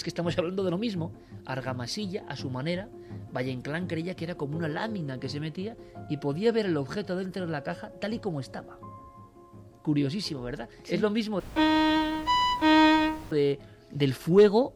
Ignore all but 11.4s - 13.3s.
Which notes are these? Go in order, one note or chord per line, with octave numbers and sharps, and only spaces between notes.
D#4
B5
D#4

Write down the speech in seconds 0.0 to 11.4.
que estamos hablando de lo mismo. Argamasilla, a su manera, Valle Inclán creía que era como una lámina que se metía y podía ver el objeto dentro de la caja tal y como estaba. Curiosísimo, ¿verdad? Es lo mismo